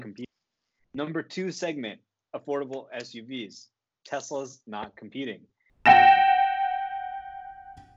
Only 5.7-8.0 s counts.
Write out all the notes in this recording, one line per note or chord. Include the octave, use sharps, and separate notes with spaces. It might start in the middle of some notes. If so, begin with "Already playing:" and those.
F#5 G5 A#6 E7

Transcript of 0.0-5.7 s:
competing. Number two segment, affordable SUVs. Tesla's not competing.